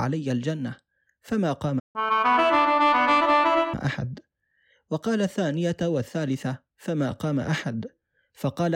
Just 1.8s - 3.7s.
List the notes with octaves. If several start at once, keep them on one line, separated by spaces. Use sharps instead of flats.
A3
A3
B3
E4
D4
D4
D4
B3
D4
E4
D4
E4
E4